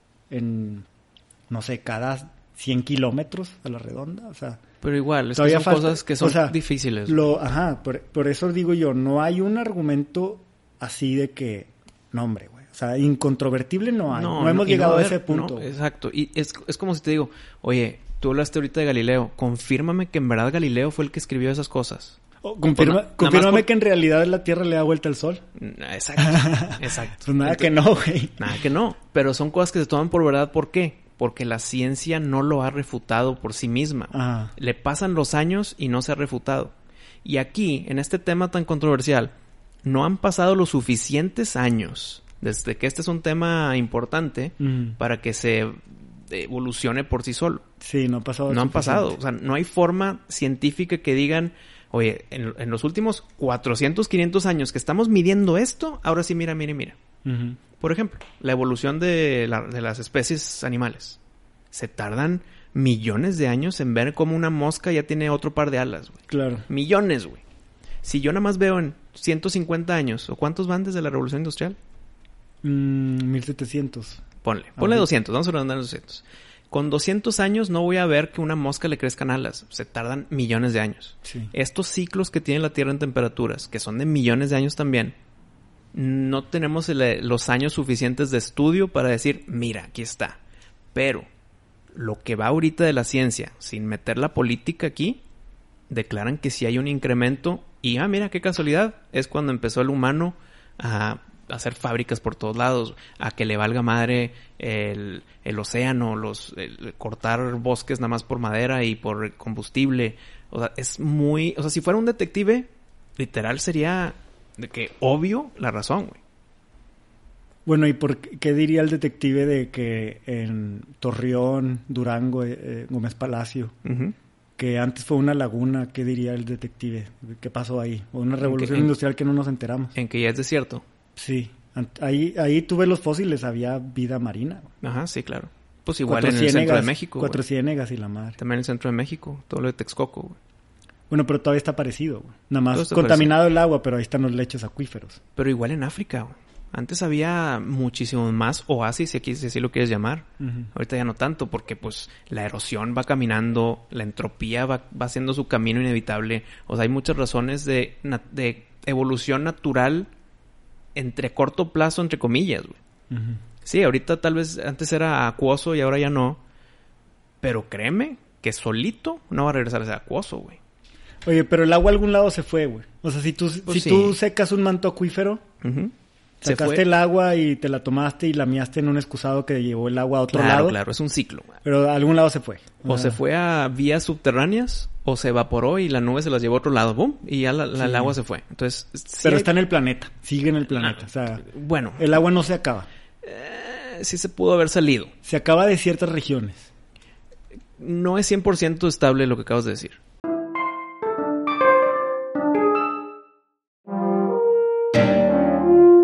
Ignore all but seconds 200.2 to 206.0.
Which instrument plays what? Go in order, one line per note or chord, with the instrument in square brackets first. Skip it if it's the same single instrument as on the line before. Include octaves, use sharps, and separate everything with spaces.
[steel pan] E4
C6
A4
D4
D6
C5
D5
C5
D4
G#4
E6
[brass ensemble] F3 G3
A#4
[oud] D#2 G3 D4
[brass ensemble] F2 C#4
F4